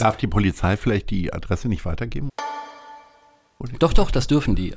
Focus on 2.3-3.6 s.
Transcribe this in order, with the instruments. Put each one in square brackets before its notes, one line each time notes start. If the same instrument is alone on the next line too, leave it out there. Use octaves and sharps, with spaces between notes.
[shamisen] D4